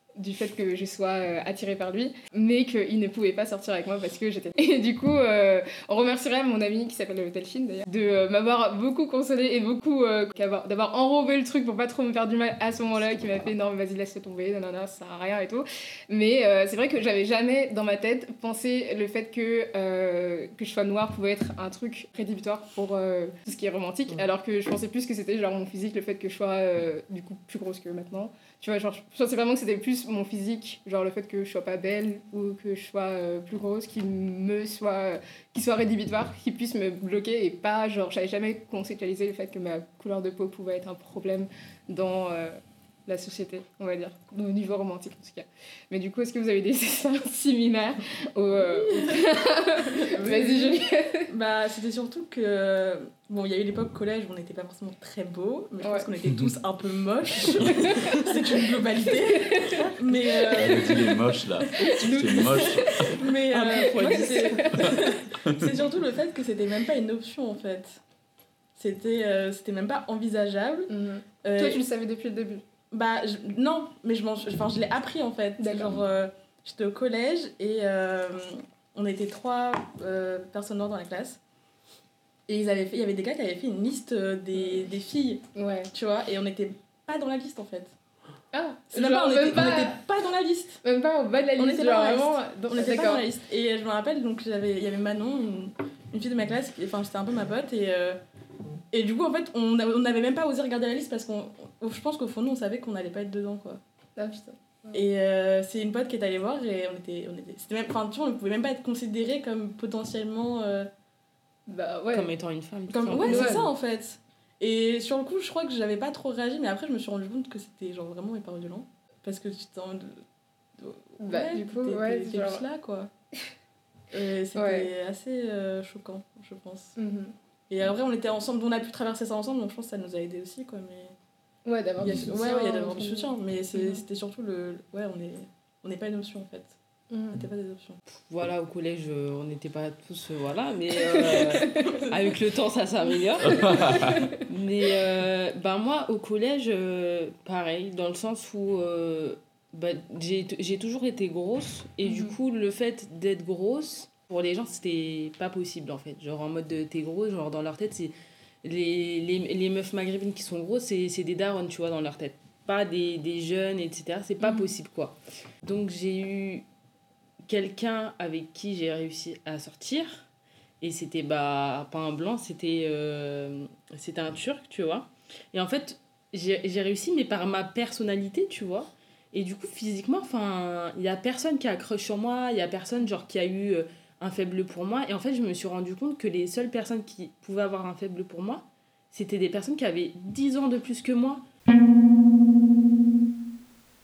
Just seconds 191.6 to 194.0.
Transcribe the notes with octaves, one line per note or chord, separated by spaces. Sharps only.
A#3 B3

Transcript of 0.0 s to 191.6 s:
du fait que je sois euh, attirée par lui, mais qu'il ne pouvait pas sortir avec moi parce que j'étais. Et du coup, euh, on remercierait mon ami qui s'appelle Delphine d'ailleurs, de euh, m'avoir beaucoup consolé et beaucoup d'avoir enrobé le truc pour pas trop me faire du mal à ce moment-là, qui m'a fait non, vas-y, laisse tomber, non, non, non, ça sert à rien et tout. Mais c'est vrai que j'avais jamais dans ma tête pensé le fait que, que je sois noire pouvait être un truc rédhibitoire pour tout ce qui est romantique, alors que je pensais plus que c'était genre mon physique, le fait que je sois du coup plus grosse que maintenant. Tu vois, genre, je pensais vraiment que c'était plus mon physique, genre le fait que je sois pas belle ou que je sois euh, plus grosse, qui me soit, qui soit rédhibitoire, qui puisse me bloquer et pas, genre, j'avais jamais conceptualisé le fait que ma couleur de peau pouvait être un problème dans euh, la société, on va dire, au niveau romantique en tout cas. Mais du coup, est-ce que vous avez des expériences similaires au, euh, au- Vas-y, Julie. Bah, c'était surtout que. Bon, il y a eu l'époque collège où on n'était pas forcément très beaux, mais je Ouais. pense qu'on était tous un peu moches. C'est une globalité. Mais. euh, les moches là. C'est moche. mais Un euh, ouais, c'est surtout le fait que c'était même pas une option en fait. C'était euh, c'était même pas envisageable. Euh, Toi, tu le savais depuis le début. Bah, je- non, mais je, enfin, je l'ai appris en fait. D'accord. Genre, euh, j'étais au collège et euh, on était trois euh, personnes noires dans la classe. Et ils avaient fait, il y avait des gars qui avaient fait une liste euh, des, des filles, Ouais. tu vois, et on n'était pas dans la liste en fait. Ah, C'est même pas, genre on était, même pas, était pas dans la liste. même pas au bas de la liste. On était genre pas dans vraiment. On n'était pas dans la liste. Et je me rappelle, donc il y avait Manon, une, une fille de ma classe, enfin c'était un peu ma pote, et, euh, et du coup en fait on n'avait même pas osé regarder la liste parce qu'on, je pense qu'au fond nous on savait qu'on allait pas être dedans quoi. Ah, putain. Et euh, c'est une pote qui est allée voir et on était. On était c'était même, enfin, tu vois, on pouvait même pas être considéré comme potentiellement. euh, Bah ouais. Comme étant une femme. comme, ouais, c'est ça en fait. Et sur le coup, je crois que j'avais pas trop réagi, mais après, je me suis rendu compte que c'était genre vraiment hyper violent. Parce que tu t'en. Bah, du coup, ouais, t'es- genre- juste là quoi. Et c'était Ouais. assez euh, choquant, je pense. Mhm. Et après, on était ensemble, on a pu traverser ça ensemble, donc je pense que ça nous a aidé aussi quoi. Mais... Ouais, d'avoir Il y a, du ouais, soutien. ouais, a d'avoir du soutien, mais Mhm. c'était surtout le. Ouais, on est. On n'est pas une option en fait. On Mhm. n'était pas des options. Voilà, au collège, euh, on n'était pas tous. euh, voilà, mais euh, avec le temps, ça s'améliore. mais euh, ben moi, au collège, pareil, dans le sens où euh, bah, j'ai j'ai toujours été grosse, et du Mhm. coup, le fait d'être grosse, pour les gens, c'était pas possible en fait. Genre en mode de t'es grosse, genre dans leur tête, c'est. Les, les, les meufs maghrébines qui sont grosses, c'est c'est des darons, tu vois, dans leur tête. Pas des, des jeunes, etc. C'est pas Mhm. possible, quoi. Donc j'ai eu quelqu'un avec qui j'ai réussi à sortir. Et c'était bah, pas un blanc, c'était euh, c'était un turc, tu vois. Et en fait, j'ai j'ai réussi, mais par ma personnalité, tu vois. Et du coup, physiquement, enfin, il y a personne qui a crush sur moi, il y a personne genre qui a eu euh, un faible pour moi. Et en fait, je me suis rendu compte que les seules personnes qui pouvaient avoir un faible pour moi, c'était des personnes qui avaient 10 ans de plus que moi